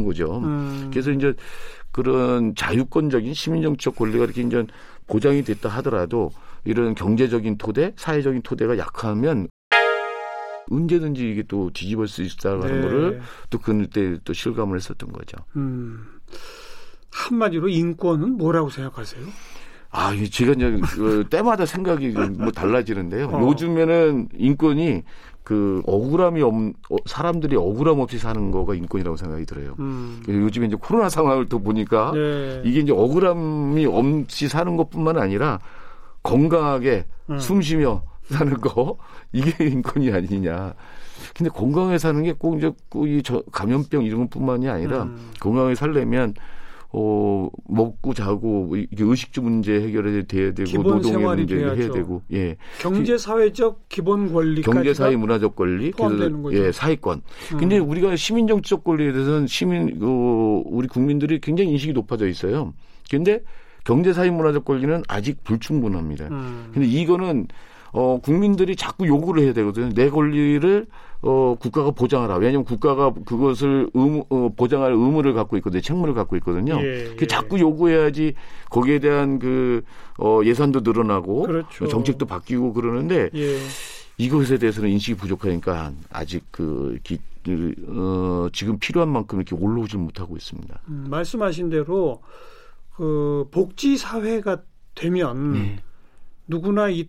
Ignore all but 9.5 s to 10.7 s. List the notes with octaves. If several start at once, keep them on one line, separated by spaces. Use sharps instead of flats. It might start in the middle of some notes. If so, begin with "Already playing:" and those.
G#4 A#4 D#5 F5 G#5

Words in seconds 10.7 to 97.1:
언제든지 이게 또 뒤집을 수 있다는 네. 거를 또 그때 또 실감을 했었던 거죠. 음. 한마디로 인권은 뭐라고 생각하세요? 아, 제가 이제 그 때마다 생각이 뭐 달라지는데요. 어. 요즘에는 인권이 그 억울함이 없, 어, 사람들이 억울함 없이 사는 거가 인권이라고 생각이 들어요. 음. 요즘에 이제 코로나 상황을 또 보니까 네. 이게 이제 억울함이 없이 사는 것뿐만 아니라 건강하게 음. 숨 쉬며 사는 거 이게 인권이 아니냐. 근데 건강하게 사는 게꼭 이제 꼭이 감염병 이런 것뿐만이 아니라 음. 건강하게 살려면 어, 먹고 자고 이게 의식주 문제 해결해야 돼야 되고 노동의 문제. 해야 되고 예 경제 사회적 기본 권리 경제 사회 문화적 권리 포함되는 거죠. 예 사회권. 음. 근데 우리가 시민 정치적 권리에 대해서는 시민 그 우리 국민들이 굉장히 인식이 높아져 있어요. 근데 경제 사회 문화적 권리는 아직 불충분합니다. 음. 근데 이거는 어, 국민들이 자꾸 요구를 해야 되거든요. 내 권리를 어, 국가가 보장하라. 왜냐하면 국가가 그것을 의무, 어, 보장할 의무를 갖고 있거든요. 책무를 갖고 있거든요. 예, 예. 자꾸 요구해야지 거기에 대한 그 어, 예산도 늘어나고 그렇죠. 정책도 바뀌고 그러는데 예. 이것에 대해서는 인식이 부족하니까 아직 그 기, 어, 지금 필요한 만큼 이렇게 올라오질 못하고 있습니다. 음, 말씀하신 대로 그 복지 사회가 되면 네. 누구나 이